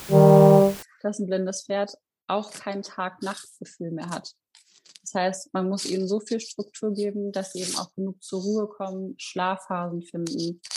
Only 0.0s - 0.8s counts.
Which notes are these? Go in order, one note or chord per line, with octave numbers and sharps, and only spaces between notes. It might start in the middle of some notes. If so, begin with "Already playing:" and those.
D#3 G3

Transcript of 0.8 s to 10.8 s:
dass ein blindes Pferd auch kein Tag-Nacht-Gefühl mehr hat. Das heißt, man muss ihnen so viel Struktur geben, dass sie eben auch genug zur Ruhe kommen, Schlafphasen finden